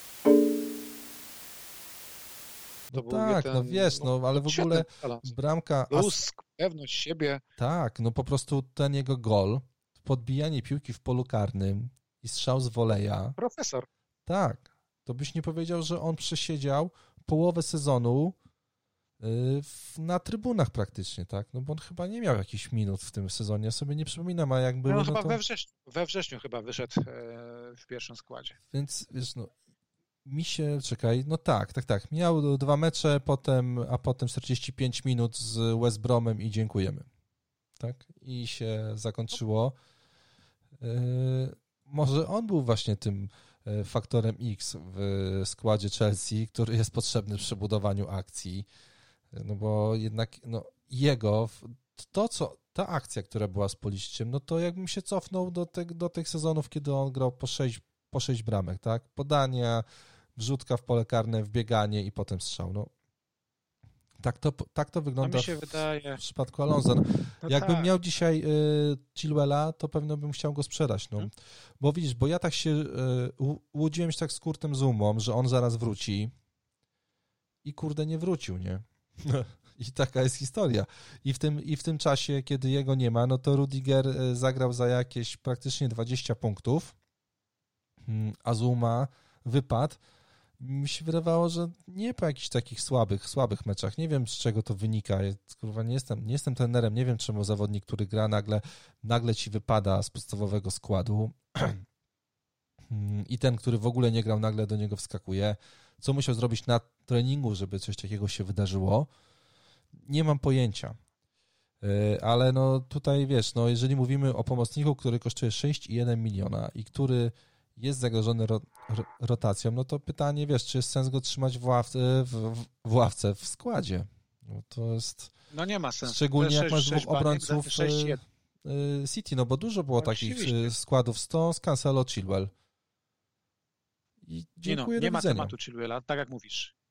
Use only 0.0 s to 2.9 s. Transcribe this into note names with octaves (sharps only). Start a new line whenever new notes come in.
A#3 D4 G#4 A4 D5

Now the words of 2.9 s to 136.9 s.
To no tak, jeden, no wiesz, no ale w ogóle bramka... Lusk, pewność siebie. Tak, no po prostu ten jego gol, podbijanie piłki w polu karnym i strzał z woleja. Profesor. Tak, to byś nie powiedział, że on przesiedział połowę sezonu y, na trybunach praktycznie, tak? No bo on chyba nie miał jakichś minut w tym sezonie, ja sobie nie przypominam, a jak było... No, no chyba to... we, wrześniu, we wrześniu chyba wyszedł e, w pierwszym składzie. Więc wiesz, no mi się, czekaj, no tak, tak, tak. Miał dwa mecze, potem, a potem 45 minut z West Bromem i dziękujemy. Tak? I się zakończyło. Może on był właśnie tym yy, faktorem X w składzie Chelsea, który jest potrzebny w przebudowaniu akcji. No bo jednak no, jego, to co, ta akcja, która była z Policiem, no to jakbym się cofnął do, te, do tych sezonów, kiedy on grał po sześć po sześć bramek, tak? Podania, wrzutka w pole karne, wbieganie i potem strzał. No, tak to, tak to wygląda w, w przypadku Alonso. No, Jakbym tak. miał dzisiaj y, Chilwella, to pewno bym chciał go sprzedać. No. Hmm. Bo widzisz, bo ja tak się y, łudziłem się tak z Kurtem Zumą, że on zaraz wróci i kurde nie wrócił, nie? I taka jest historia. I w, tym, I w tym czasie, kiedy jego nie ma, no to Rudiger y, zagrał za jakieś praktycznie 20 punktów, hmm, Azuma wypadł, mi się wydawało, że nie po jakichś takich słabych, słabych meczach. Nie wiem, z czego to wynika. Kurwa, nie jestem, nie jestem trenerem, nie wiem, czemu zawodnik, który gra, nagle, nagle ci wypada z podstawowego składu i ten, który w ogóle nie grał, nagle do niego wskakuje. Co musiał zrobić na treningu, żeby coś takiego się wydarzyło? Nie mam pojęcia. E, ale no tutaj wiesz, no jeżeli mówimy o pomocniku, który kosztuje 6,1 miliona i który jest zagrożony ro, ro, rotacją, no to pytanie, wiesz, czy jest sens go trzymać w ławce, w, w, ławce, w składzie? No to jest... No nie ma sensu. Szczególnie jak masz dwóch obrońców y, y, City, no bo dużo było takich y, składów, Stones, Cancelo, Chilwell. I dziękuję, nie, no, nie ma tematu Chilwella, tak jak mówisz.